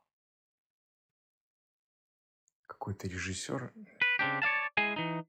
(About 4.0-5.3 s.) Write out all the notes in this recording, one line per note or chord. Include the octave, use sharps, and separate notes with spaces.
B4
C#3 C4 D4 G4
C#5 D5 F5 A5
G#3 E4 G#4 G#5
E3 D#4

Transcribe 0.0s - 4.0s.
Какой-то режиссер,